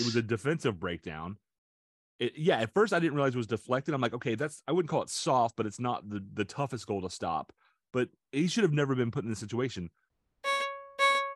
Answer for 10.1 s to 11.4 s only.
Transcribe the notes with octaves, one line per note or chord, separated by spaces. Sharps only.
C#5
C#5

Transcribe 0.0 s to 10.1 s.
it was a defensive breakdown. It, yeah, at first I didn't realize it was deflected. I'm like, okay, that's I wouldn't call it soft, but it's not the the toughest goal to stop. But he should have never been put in this situation.